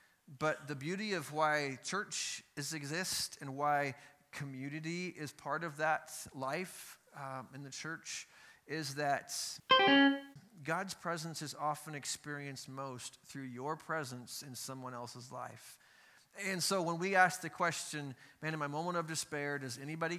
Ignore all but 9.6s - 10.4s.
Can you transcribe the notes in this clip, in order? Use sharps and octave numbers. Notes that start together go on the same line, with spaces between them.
C5
G4
C#4